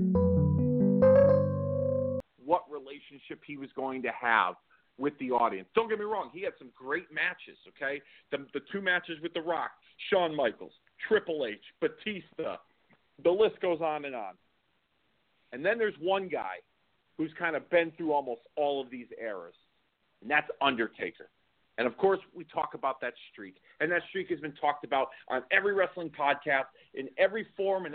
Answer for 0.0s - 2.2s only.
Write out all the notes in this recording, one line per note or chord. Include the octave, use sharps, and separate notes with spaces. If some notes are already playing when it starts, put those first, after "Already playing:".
Already playing: F#3 A3
F2 B4
D3
B3
G3
G2 C5
C#5
D3
C5